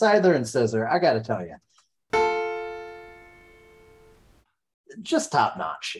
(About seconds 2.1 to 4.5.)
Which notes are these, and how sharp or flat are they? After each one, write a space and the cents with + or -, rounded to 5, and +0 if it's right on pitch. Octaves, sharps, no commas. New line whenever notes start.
F4 +0 A4 +0